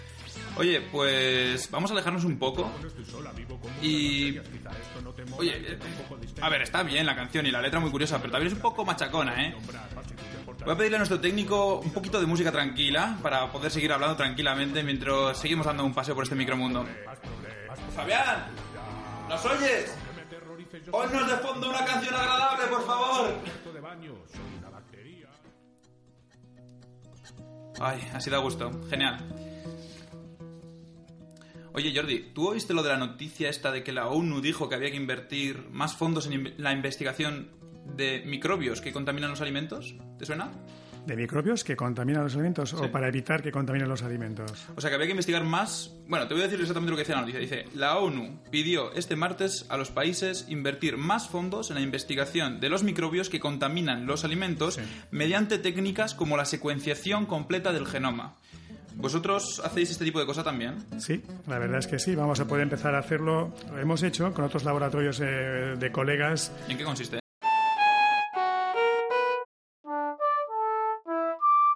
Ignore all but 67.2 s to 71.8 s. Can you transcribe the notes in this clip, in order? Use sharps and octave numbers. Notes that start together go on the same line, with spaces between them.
A5
G#5
F#4
A#4
B4
D4
D5
A4
E4
D6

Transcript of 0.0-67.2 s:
Oye, pues vamos a alejarnos un poco y... Oye, eh, a ver, está bien la canción y la letra muy curiosa, pero también es un poco machacona, ¿eh? Voy a pedirle a nuestro técnico un poquito de música tranquila para poder seguir hablando tranquilamente mientras seguimos dando un paseo por este micromundo. Fabián, ¿nos oyes? Ponnos de fondo una canción agradable, por favor. Ay, así da gusto. Genial. Oye, Jordi, ¿tú oíste lo de la noticia esta de que la ONU dijo que había que invertir más fondos en la investigación de microbios que contaminan los alimentos? ¿Te suena? ¿De microbios que contaminan los alimentos Sí. o para evitar que contaminen los alimentos? O sea, que había que investigar más. Bueno, te voy a decir exactamente lo que decía la noticia. Dice: La ONU pidió este martes a los países invertir más fondos en la investigación de los microbios que contaminan los alimentos mediante técnicas como la secuenciación completa del genoma. ¿Vosotros hacéis este tipo de cosas también? Sí, la verdad es que sí. Vamos a poder empezar a hacerlo. Lo hemos hecho con otros laboratorios eh, de colegas ¿Y en qué consiste?